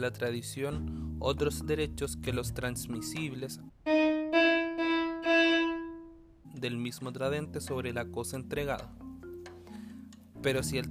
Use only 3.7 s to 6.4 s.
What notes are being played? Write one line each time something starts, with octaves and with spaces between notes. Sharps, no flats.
D#4
E4
E4
E4